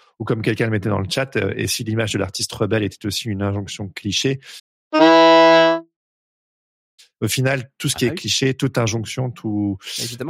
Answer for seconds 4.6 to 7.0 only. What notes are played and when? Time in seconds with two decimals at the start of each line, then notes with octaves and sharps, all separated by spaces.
4.94 D#4
5.00 E3 E4